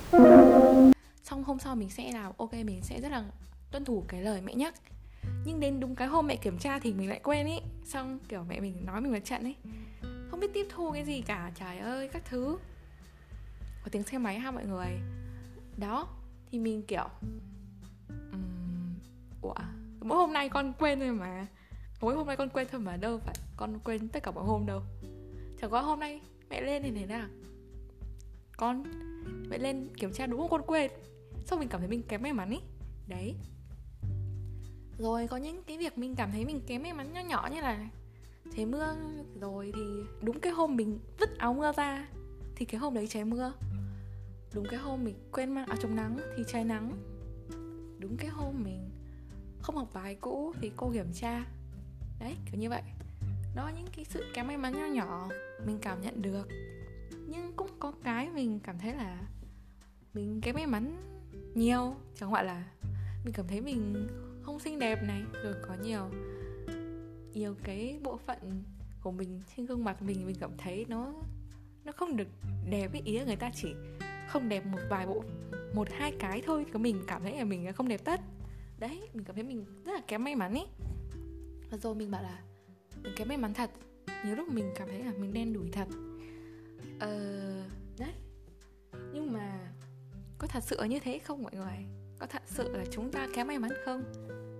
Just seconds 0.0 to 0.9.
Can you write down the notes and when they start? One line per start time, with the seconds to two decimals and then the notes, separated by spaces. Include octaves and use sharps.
0.13 F4
0.19 B3
0.24 D#5
0.30 F4
0.36 C4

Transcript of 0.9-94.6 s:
Xong hôm sau mình sẽ là ok mình sẽ rất là tuân thủ cái lời mẹ nhắc. Nhưng đến đúng cái hôm mẹ kiểm tra thì mình lại quên ý. Xong kiểu mẹ mình nói mình một trận ấy. Không biết tiếp thu cái gì cả trời ơi các thứ. Có tiếng xe máy ha mọi người. Đó thì mình kiểu um, ủa mỗi hôm nay con quên thôi mà. Mỗi hôm nay con quên thôi mà đâu phải con quên tất cả mọi hôm đâu. Chẳng qua hôm nay mẹ lên thì thế nào? Con. Vậy lên kiểm tra đúng không con quên? Xong mình cảm thấy mình kém may mắn ý? Đấy. Rồi, có những cái việc mình cảm thấy mình kém may mắn nhỏ nhỏ như là trời mưa rồi thì đúng cái hôm mình vứt áo mưa ra thì cái hôm đấy trời mưa. Đúng cái hôm mình quên mang áo chống nắng thì trời nắng. Đúng cái hôm mình không học bài cũ thì cô kiểm tra. Đấy, kiểu như vậy. Đó, những cái sự kém may mắn nhỏ nhỏ mình cảm nhận được có cái mình cảm thấy là mình kém may mắn nhiều. Chẳng hạn là mình cảm thấy mình không xinh đẹp này, rồi có nhiều nhiều cái bộ phận của mình trên gương mặt mình mình cảm thấy nó nó không được đẹp ý là người ta chỉ không đẹp một vài bộ, một hai cái thôi. Thì mình cảm thấy là mình không đẹp tất. Đấy, mình cảm thấy mình rất là kém may mắn ý. Và rồi mình bảo là, mình kém may mắn thật. Nhiều lúc mình cảm thấy là mình đen đủi thật ờ đấy. Nhưng mà có thật sự như thế không mọi người? Có thật sự là chúng ta kém may mắn không?